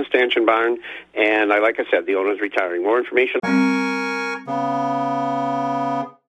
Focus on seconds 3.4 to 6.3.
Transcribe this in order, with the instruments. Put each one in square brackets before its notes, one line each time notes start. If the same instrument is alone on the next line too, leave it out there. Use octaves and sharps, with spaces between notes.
[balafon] G3 C4 [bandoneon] A#4 G#5 C#6
[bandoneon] C#3 B3